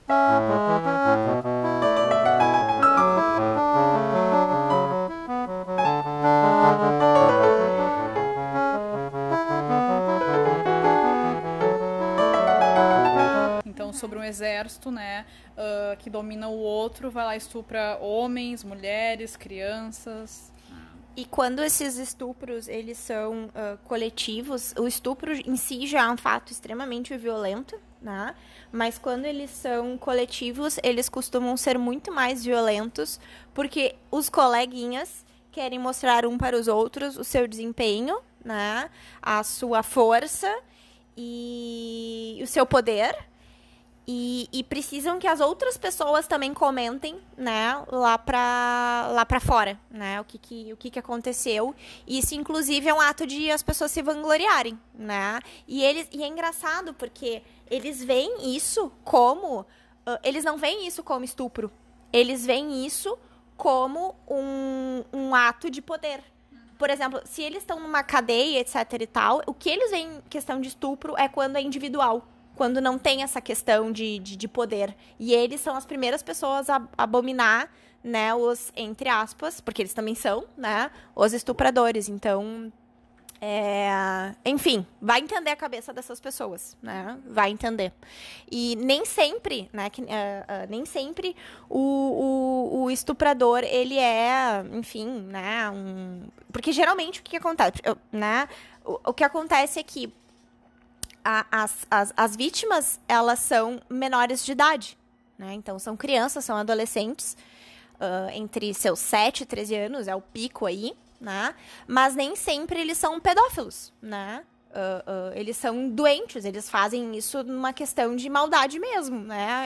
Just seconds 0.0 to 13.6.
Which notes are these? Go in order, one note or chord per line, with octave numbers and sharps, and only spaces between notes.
C#4 E5
A2
G#3
E3
C#4
A2
B2
B2
E4
A3 D5
B2 D5
E5
B2 F#5
E4 G#5
G#5
A2
G#5
C#4 E6
F#3 D6
E4
A2
D4
C#3
A3
F#3
D4
C#3
F#3 B5
F#3
E4
B3
F#3
F#3
G#5
D3 A5
D3
D4
G#3
D3
D3
D4 D5
A2 C#5
B4
A3 A4
F#3
D4
A2
C#3 G#4
C#3
C#4
G#3
C#3
C#3
E4
D3
B3
F#3
E4
B4
D3
A4
E3 G#4
E3 F#4
D4 G#4
B3
E3
E3
F#3 A4
F#3
E4
A3 D5
F#3 E5
F#5
F#3 G#5
E4 F#5
B2 F#5
A5
C#4 G#5
G#3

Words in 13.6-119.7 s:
Então, uhum. sobre um exército, né, uh, que domina o outro, vai lá estupra homens, mulheres, crianças. E quando esses estupros eles são uh, coletivos, o estupro em si já é um fato extremamente violento, né? Mas quando eles são coletivos, eles costumam ser muito mais violentos, porque os coleguinhas querem mostrar um para os outros o seu desempenho, né? A sua força e o seu poder. E, e, precisam que as outras pessoas também comentem, né, lá pra, lá pra fora, né, o que que, o que que aconteceu. Isso, inclusive, é um ato de as pessoas se vangloriarem, né. E, eles, e é engraçado, porque eles veem isso como... Uh, eles não veem isso como estupro. Eles veem isso como um, um ato de poder. Por exemplo, se eles estão numa cadeia, etc e tal, o que eles veem questão de estupro é quando é individual quando não tem essa questão de, de, de poder. E eles são as primeiras pessoas a abominar, né, os, entre aspas, porque eles também são, né, os estupradores. Então, é, enfim, vai entender a cabeça dessas pessoas, né? Vai entender. E nem sempre, né? Que, uh, uh, nem sempre o, o, o, estuprador ele é, enfim, né? Um, porque geralmente o que, que acontece, né? O, o que acontece é que a, as, as, as vítimas, elas são menores de idade, né? Então, são crianças, são adolescentes, uh, entre seus 7 e 13 anos, é o pico aí, né? Mas nem sempre eles são pedófilos, né? Uh, uh, eles são doentes, eles fazem isso numa questão de maldade mesmo, né?